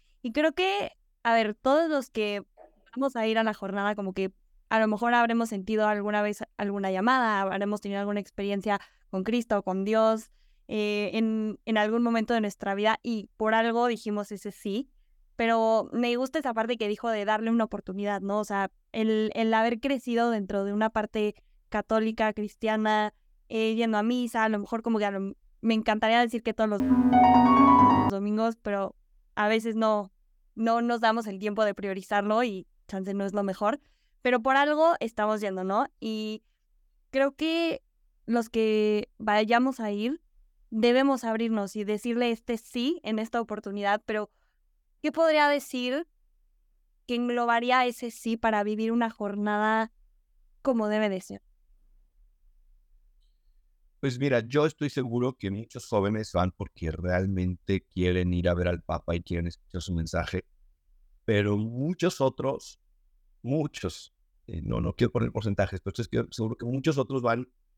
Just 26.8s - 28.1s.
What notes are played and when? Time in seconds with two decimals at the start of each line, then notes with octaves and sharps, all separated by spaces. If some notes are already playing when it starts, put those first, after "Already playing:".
Already playing: F2
26.90 B3
27.12 F2 F#5
27.23 A#5
27.34 B3 A#5
27.45 C#6
27.56 F#2 C#6
27.67 B5
27.79 G#1 B5
27.90 A#5